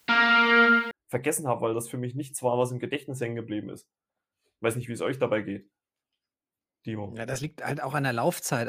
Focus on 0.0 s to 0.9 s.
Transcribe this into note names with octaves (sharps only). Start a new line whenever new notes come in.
A#3 F6